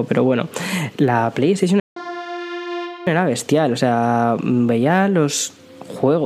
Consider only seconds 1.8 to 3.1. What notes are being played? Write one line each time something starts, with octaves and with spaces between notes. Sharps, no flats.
F4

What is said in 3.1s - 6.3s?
era bestial, o sea, veía los juego,